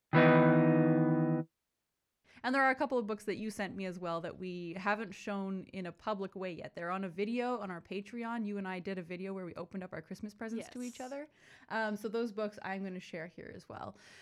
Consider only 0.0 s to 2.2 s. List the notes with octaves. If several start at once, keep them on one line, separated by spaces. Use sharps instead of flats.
D#3 E3 B3 D#4